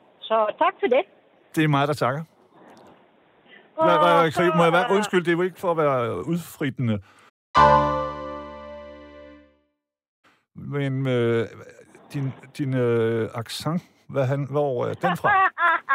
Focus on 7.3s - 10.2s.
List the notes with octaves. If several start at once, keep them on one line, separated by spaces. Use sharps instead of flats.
D2 D4 C5 D5 B5